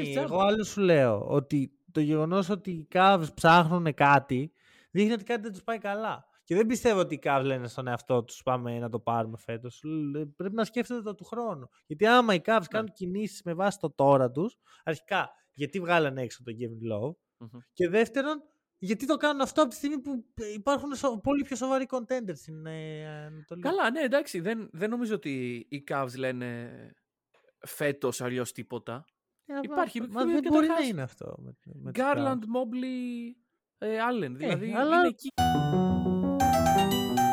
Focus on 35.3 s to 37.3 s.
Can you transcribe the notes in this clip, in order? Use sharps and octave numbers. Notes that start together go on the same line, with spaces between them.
E2 F#5
D3
F#3
E2
F#3
C#4
E2 G5
E2 E5
G5
G3 A#5
B3 B5
B2
G5